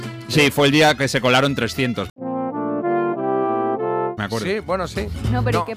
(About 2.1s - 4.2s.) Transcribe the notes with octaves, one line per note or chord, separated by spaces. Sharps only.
A#2 F3 A#3 C4
A#2 F3 A3 D4
D3 G3 A#3 D4 F4
C3 G3 C4 E4 G4
A#2 A3 C4
C3 G3 C4 F4 A4